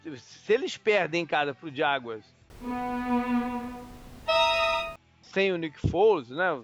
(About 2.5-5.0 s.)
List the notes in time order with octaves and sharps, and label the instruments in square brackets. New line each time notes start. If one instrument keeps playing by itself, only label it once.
[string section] B3
[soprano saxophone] E5 [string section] A#5 D#6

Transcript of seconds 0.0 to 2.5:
se eles perdem cara pro Jaguars